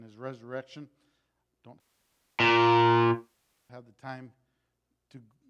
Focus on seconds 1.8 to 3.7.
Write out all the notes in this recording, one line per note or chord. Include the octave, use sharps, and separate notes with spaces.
A#2